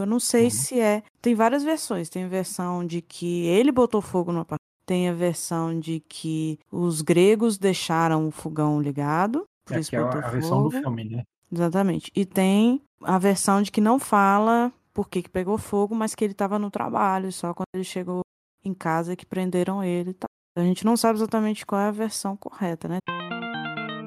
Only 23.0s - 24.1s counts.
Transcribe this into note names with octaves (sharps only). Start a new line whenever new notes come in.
F3 C5
D#5
A#3 F5
F5
D#3 G5
F5
A3 F5
D#5